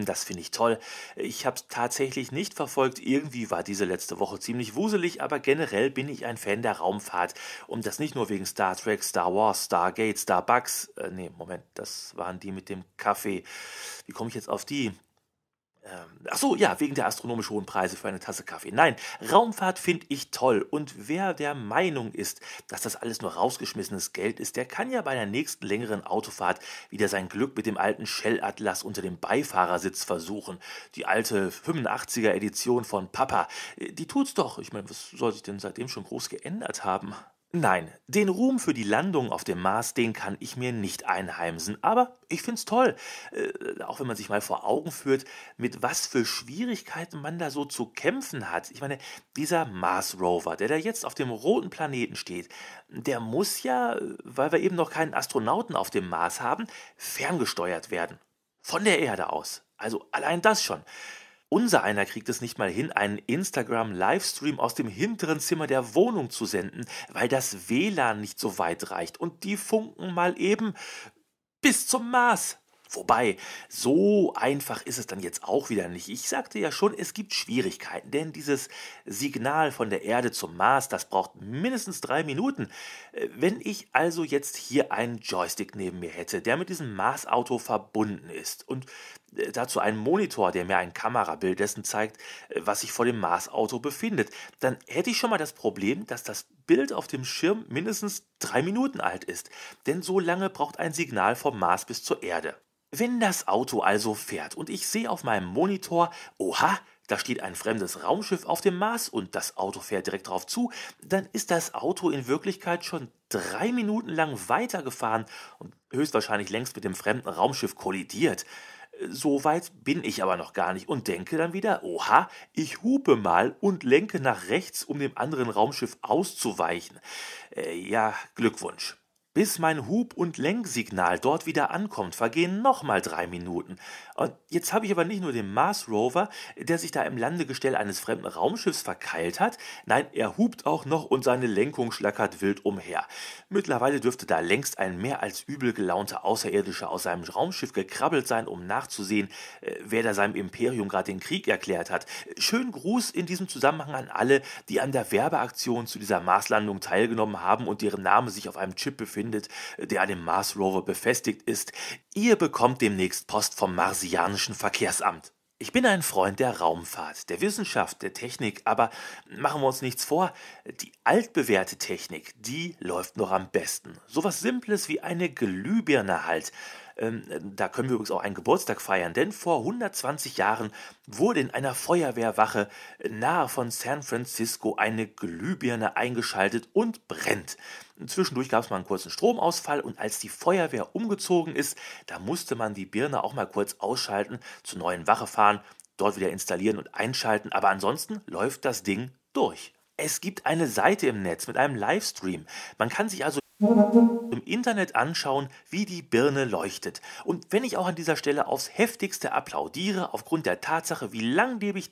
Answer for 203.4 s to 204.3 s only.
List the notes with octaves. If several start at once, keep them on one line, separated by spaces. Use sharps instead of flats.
G#3
A#3
G#3
A#3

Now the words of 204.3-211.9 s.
im Internet anschauen, wie die Birne leuchtet. Und wenn ich auch an dieser Stelle aufs heftigste applaudiere, aufgrund der Tatsache, wie langlebig